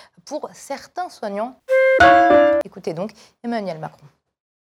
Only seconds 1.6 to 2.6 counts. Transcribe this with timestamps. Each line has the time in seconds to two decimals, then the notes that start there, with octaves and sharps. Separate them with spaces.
1.69 C5
2.00 E4 C#5 F5 F#6
2.30 D4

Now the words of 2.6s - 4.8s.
Écoutez donc Emmanuel Macron.